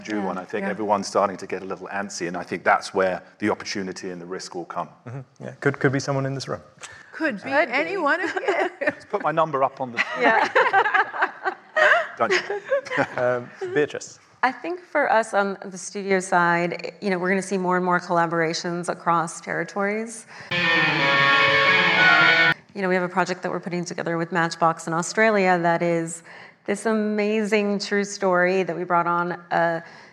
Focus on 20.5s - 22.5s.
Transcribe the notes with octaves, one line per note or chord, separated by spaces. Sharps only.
F3
E3
D#3
D3
C#3 C#5
C#3
D3
D3
F#3
F3
E3
D#3 F#5
F5
E3 F#5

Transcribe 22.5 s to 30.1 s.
You know, we have a project that we're putting together with Matchbox in Australia that is this amazing true story that we brought on a